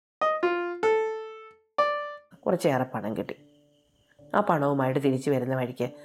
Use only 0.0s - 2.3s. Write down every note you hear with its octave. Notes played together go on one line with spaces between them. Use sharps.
D#5
F4
A4
D5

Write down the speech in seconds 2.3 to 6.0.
കുറച്ചേറെ പണം കിട്ടി. ആ പണവുമായിട്ട് തിരിച്ചു വരുന്ന വഴിക്ക്